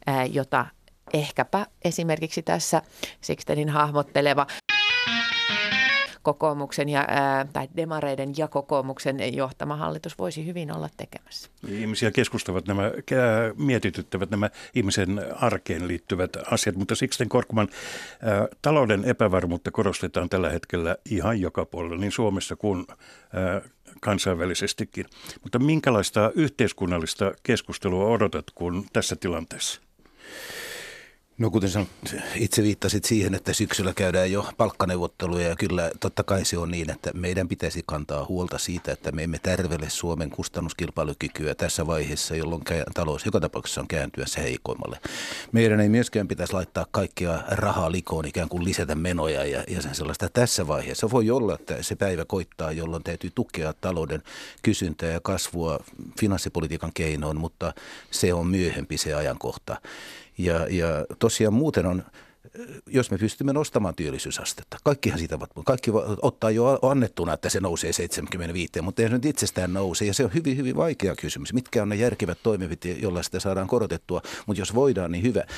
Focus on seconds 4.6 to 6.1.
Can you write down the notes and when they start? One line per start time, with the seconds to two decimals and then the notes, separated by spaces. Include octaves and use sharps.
4.70 G#4
4.90 B4
5.08 A#3
5.20 A#4
5.33 A#4
5.50 G#3
5.72 C4
5.89 C#5